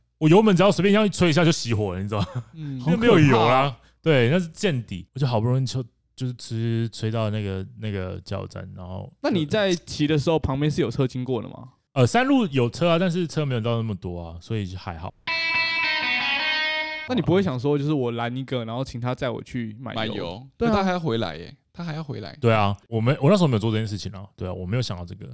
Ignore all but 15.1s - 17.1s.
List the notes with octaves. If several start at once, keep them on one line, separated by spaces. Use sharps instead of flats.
E4
E4
D#4
B3
C#4
D#4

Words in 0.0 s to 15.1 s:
我油门只要随便这样一吹一下就熄火了，你知道吗？嗯，因为没有油啦。对，那是见底，我就好不容易就。就是吹吹到那个那个加油站，然后那你在骑的时候，旁边是有车经过的吗？呃，山路有车啊，但是车没有到那么多啊，所以就还好。